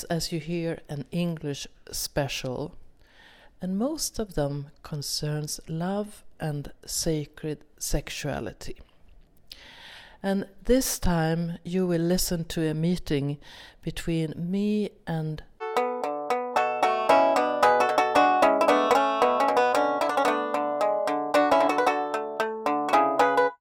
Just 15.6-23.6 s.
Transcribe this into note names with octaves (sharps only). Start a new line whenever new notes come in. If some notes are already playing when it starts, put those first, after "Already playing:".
Already playing: F#4 A4
B3
D3
B3
B2 F#4 A4
A3 F#4 A4
B2 C#4 E4
B2 B3 D4
B2 G#4 B4
F#4 A4
B2
F#4 A4
G#3 D4 F#4
G#3 C#4 E4
E4
A3 B3 D4
B3
A3 C#4
B2 B3
C#4
B2
B3
D3 C#4
D3 E4
D4
C#4
A3 B3 D4
D3
G#3
D3
D3 D4 F#4
C#4 E4
D3
F#4 A4
B4
D3 F#4 A4
A3
A3
D3
F#4
C#3 E4 G#4
C#3 G#4 B4
B4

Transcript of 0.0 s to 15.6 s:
as you hear, an English special. And most of them concerns love and sacred sexuality. And this time you will listen to a meeting between me and